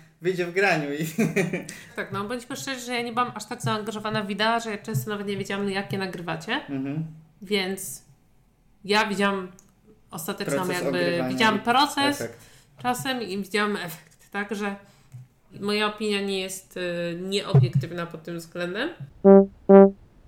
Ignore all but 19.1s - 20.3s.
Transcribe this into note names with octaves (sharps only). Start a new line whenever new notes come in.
G3
G3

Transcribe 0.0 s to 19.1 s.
wyjdzie w graniu i Tak, no bądźmy szczerzy, że ja nie byłam aż tak zaangażowana w wideo, że ja często nawet nie wiedziałam, jakie nagrywacie, mhm. więc ja widziałam ostateczną Proces jakby, widziałam proces efekt. czasem i widziałam efekt, tak, że moja opinia nie jest y, nieobiektywna pod tym względem,